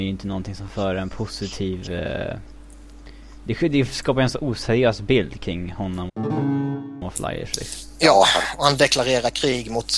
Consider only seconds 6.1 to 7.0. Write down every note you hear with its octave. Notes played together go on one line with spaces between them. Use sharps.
A2
D3
D#3
C#3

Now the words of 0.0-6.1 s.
ju inte någonting som för en positiv... Uh, det, det skapar en så oseriös bild kring honom